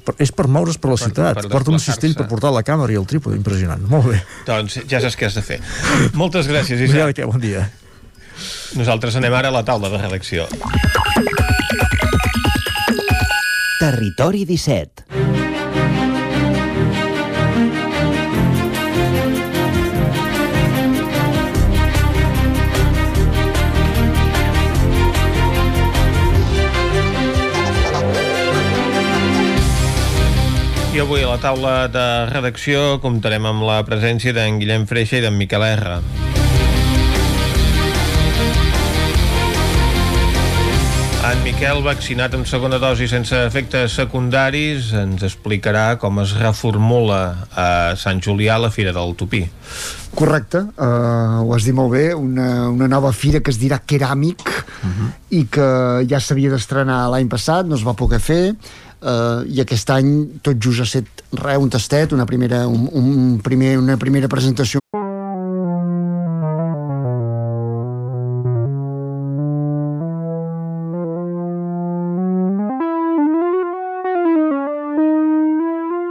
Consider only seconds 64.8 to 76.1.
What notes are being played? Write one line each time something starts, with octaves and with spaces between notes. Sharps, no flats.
G#3
G3
F#3
F3
E3
D#3
E3
D3
C#3
B2
A#2
B2
C3
B2
B2
A#2
C#3
D3
E3
F3
E3
F3
F#3
G3
G#3
C4
E4
D4
D#4
E4
F4
F#4
F4
F#4
F#4
F4
E4
D#4
C#4
D4
D#4
E4
F4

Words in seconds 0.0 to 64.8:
és per moure's per la per, ciutat. Per Porta un cistell per portar la càmera i el trípode. Impressionant. Molt bé. Doncs ja saps què has de fer. Moltes gràcies, Isaac. Ja, que bon dia. Nosaltres anem ara a la taula de redacció. Territori 17 I avui a la taula de redacció comptarem amb la presència d'en Guillem Freixa i d'en Miquel R. En Miquel, vaccinat amb segona dosi sense efectes secundaris, ens explicarà com es reformula a Sant Julià la Fira del Tupí. Correcte, uh, ho has dit molt bé, una, una nova fira que es dirà Keràmic uh -huh. i que ja s'havia d'estrenar l'any passat, no es va poder fer, uh, i aquest any tot just ha set re, un tastet, una primera, un, un primer, una primera presentació